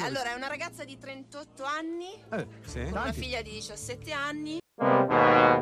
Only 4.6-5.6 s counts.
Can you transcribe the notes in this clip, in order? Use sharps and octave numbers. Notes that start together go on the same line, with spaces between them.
C3 G3 G#3 A#3 B3
D#2 G#2 B2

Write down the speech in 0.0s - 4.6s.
allora è una ragazza di 38 anni, Eh, sì. con una figlia di 17 anni.